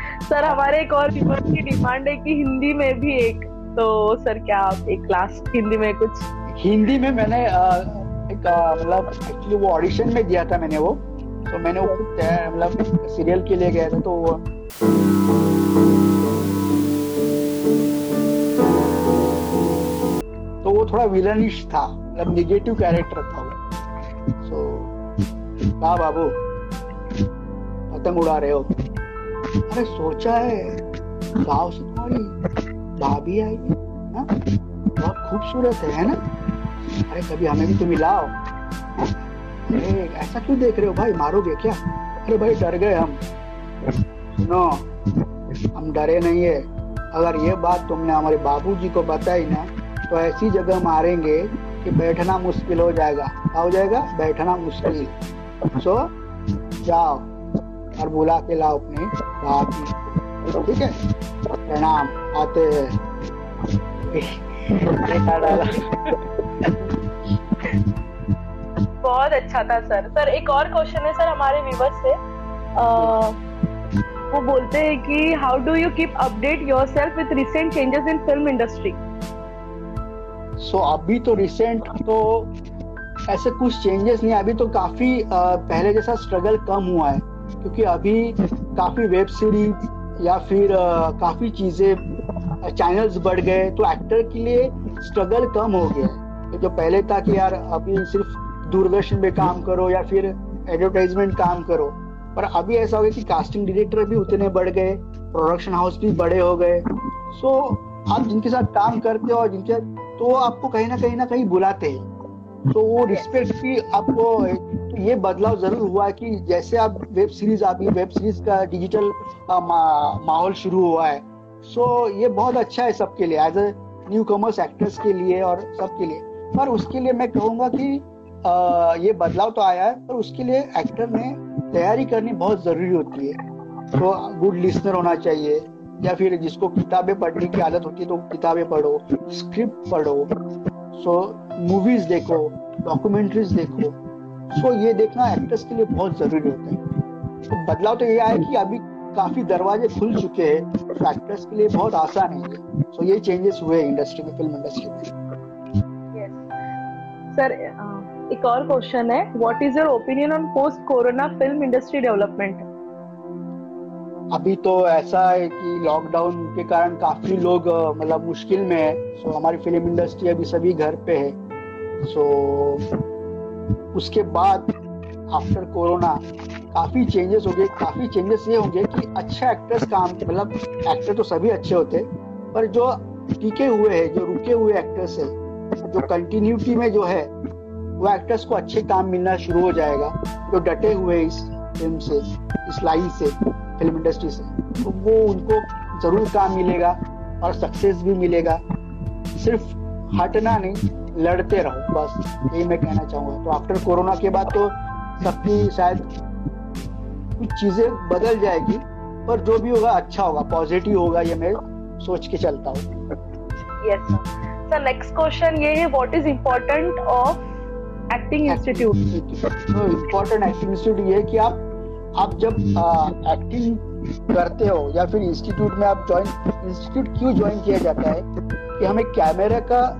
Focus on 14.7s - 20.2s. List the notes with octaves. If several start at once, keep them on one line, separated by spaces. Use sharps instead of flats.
G2 E3 A3
G2 E3 A3
G2 E3 A3
G2 E3 A3
D3 A3 D4
D3 A3 D4
D3 A3 D4
D3 A3 D4
E2 D3 F3 B3
E2 D3 F3 B3
E2 D3 F3 B3
D3 F3 B3